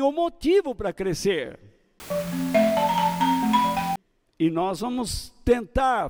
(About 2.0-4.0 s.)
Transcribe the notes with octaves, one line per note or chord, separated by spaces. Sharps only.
F3
C4
A3 E5
F3 A5
A#5
F3 A5
C4 A#5
A3
B5
F3
G5